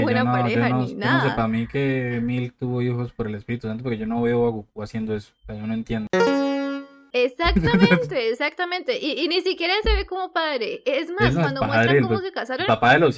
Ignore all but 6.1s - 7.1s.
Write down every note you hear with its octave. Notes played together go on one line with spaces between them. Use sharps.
F#3
A#4
C#4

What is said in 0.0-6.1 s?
Sí, buena no- pareja, no- ni yo No nada. sé, para mí que Milk tuvo hijos por el Espíritu Santo, porque yo no veo a Goku haciendo eso. O sea, yo no entiendo.